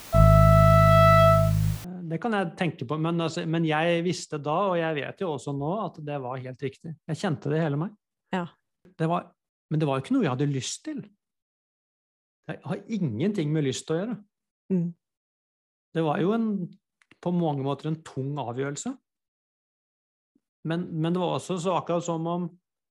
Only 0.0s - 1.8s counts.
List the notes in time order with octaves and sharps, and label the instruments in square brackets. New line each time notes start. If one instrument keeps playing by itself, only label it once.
[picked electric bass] G#1 [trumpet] E5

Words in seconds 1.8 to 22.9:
det, kan jeg tenke på, men, altså, men, jeg visste da, og jeg vet jo også nå, at det var helt riktig. Jeg kjente det hele meg. Ja. Det var, men det var jo ikke noe jeg hadde lyst til. Det har ingenting med lyst til å gjøre. Mm. Det var jo en, på mange måter en tung avgjørelse. Men, men, det var også så akkurat som om